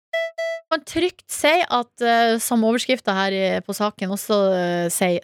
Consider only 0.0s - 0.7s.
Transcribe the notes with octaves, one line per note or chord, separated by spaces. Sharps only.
E5
E5